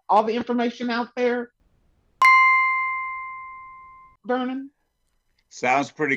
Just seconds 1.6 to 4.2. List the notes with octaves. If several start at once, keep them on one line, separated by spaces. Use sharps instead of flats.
C6 C7